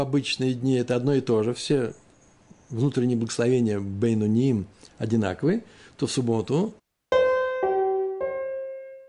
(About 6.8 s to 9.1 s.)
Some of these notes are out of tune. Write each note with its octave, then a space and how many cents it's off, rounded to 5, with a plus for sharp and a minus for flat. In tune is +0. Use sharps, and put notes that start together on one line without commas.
C5 -30
G4 -40
C5 +30